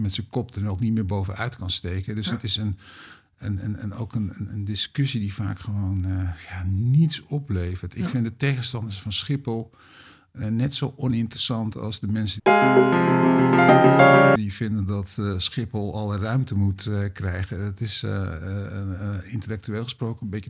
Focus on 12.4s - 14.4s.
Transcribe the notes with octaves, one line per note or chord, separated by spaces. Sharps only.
G#3 F5 G#5
C3
G#3
F3
C3
C3
C3
F3
F5
C#3 D#5 G5
C#3
G3 C#5 F5
G3